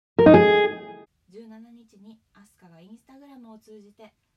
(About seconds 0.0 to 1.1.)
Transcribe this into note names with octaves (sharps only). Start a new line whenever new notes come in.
A#4
D#4
G#4